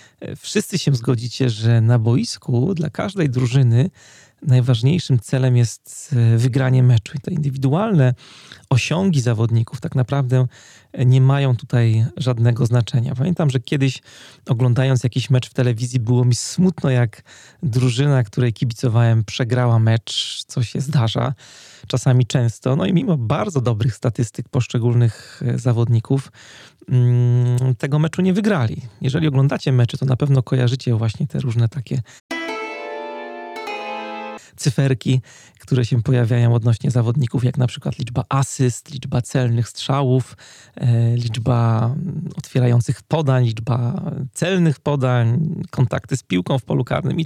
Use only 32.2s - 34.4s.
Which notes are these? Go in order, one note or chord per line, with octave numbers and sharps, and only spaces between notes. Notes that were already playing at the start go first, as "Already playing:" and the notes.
E4
A4
B3 F4 G#4 D5 A5
A4
A3 E4 G#4 A4 C5 E5